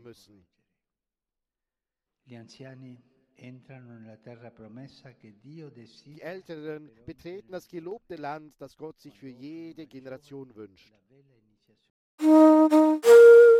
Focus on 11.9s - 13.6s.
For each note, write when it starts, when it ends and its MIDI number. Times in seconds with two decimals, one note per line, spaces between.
12.21 12.66 63
12.70 12.91 63
13.05 13.55 70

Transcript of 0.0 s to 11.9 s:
müssen. Die Älteren betreten das gelobte Land, das Gott sich für jede Generation wünscht.